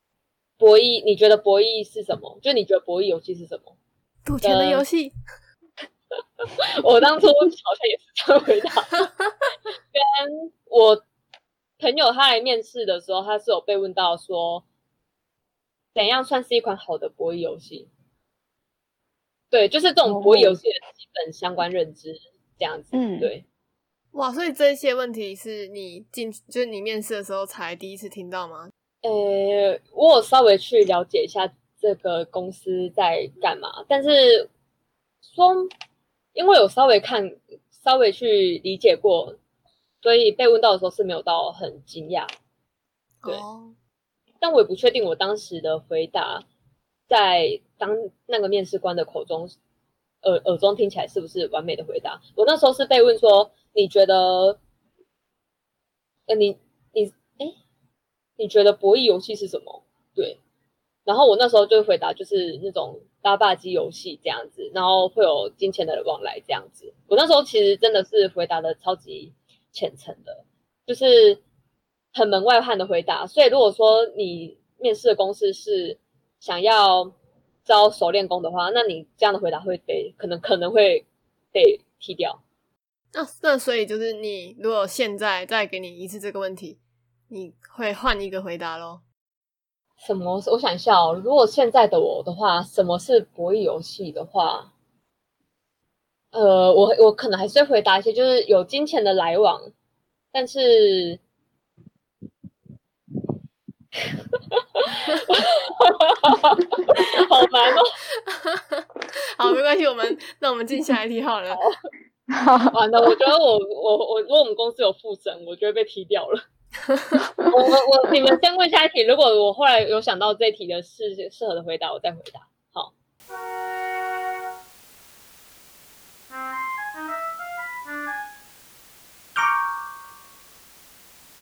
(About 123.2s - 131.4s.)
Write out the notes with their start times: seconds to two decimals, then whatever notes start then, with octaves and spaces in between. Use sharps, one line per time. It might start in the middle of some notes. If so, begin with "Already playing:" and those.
123.31 F#4 A#4 F#5
126.32 C4
126.53 C6
126.78 G#5
126.95 D#4
127.08 E5
127.39 F5
127.58 B5
127.87 D4
128.07 G#5
129.36 A#5 C#6 D6 F6 G6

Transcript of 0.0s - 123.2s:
博弈，你觉得博弈是什么？就你觉得博弈游戏是什么？赌钱的游戏。我当初好像也是这样回答。跟我朋友他来面试的时候，他是有被问到说，怎样算是一款好的博弈游戏？对，就是这种博弈游戏的基本相关认知这样子。嗯，对。哇，所以这些问题是你进，就是你面试的时候才第一次听到吗？呃，我有稍微去了解一下这个公司在干嘛，但是说。因为有稍微看，稍微去理解过，所以被问到的时候是没有到很惊讶。对，oh. 但我也不确定我当时的回答，在当那个面试官的口中，耳耳中听起来是不是完美的回答？我那时候是被问说，你觉得，呃，你你哎，你觉得博弈游戏是什么？对，然后我那时候就回答就是那种。拉霸机游戏这样子，然后会有金钱的往来这样子。我那时候其实真的是回答的超级浅层的，就是很门外汉的回答。所以如果说你面试的公司是想要招熟练工的话，那你这样的回答会被可能可能会被踢掉。那、那所以就是你如果现在再给你一次这个问题，你会换一个回答咯？什么？我想一下哦。如果现在的我的话，什么是博弈游戏的话，呃，我我可能还是会回答一些，就是有金钱的来往，但是，好难哦。好，没关系，我们那我们进下一题好了。好，完了，我觉得我我我，如果我们公司有复审，我就会被踢掉了。我我我，你们先问下一题。如果我后来有想到这一题的适适合的回答，我再回答。好，